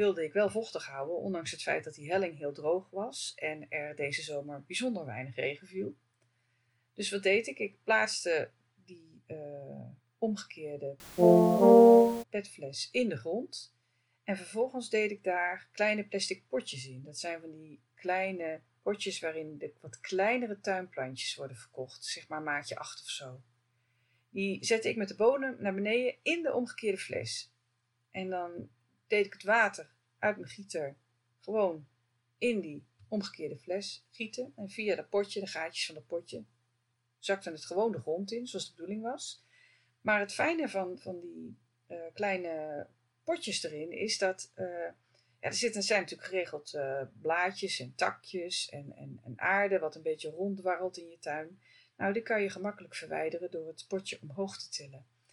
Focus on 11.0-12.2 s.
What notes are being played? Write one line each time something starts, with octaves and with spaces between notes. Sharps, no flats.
F3 A3
G3 A#3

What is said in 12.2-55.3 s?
petfles in de grond. En vervolgens deed ik daar kleine plastic potjes in. Dat zijn van die kleine potjes waarin de wat kleinere tuinplantjes worden verkocht, zeg maar maatje 8 of zo. Die zette ik met de bodem naar beneden in de omgekeerde fles. En dan deed ik het water uit mijn gieter gewoon in die omgekeerde fles gieten. En via dat potje, de gaatjes van dat potje, zakte het gewoon de grond in, zoals de bedoeling was. Maar het fijne van, van die uh, kleine potjes erin is dat uh, ja, er zitten, zijn natuurlijk geregeld uh, blaadjes en takjes en, en, en aarde wat een beetje ronddwarrelt in je tuin. Nou, die kan je gemakkelijk verwijderen door het potje omhoog te tillen.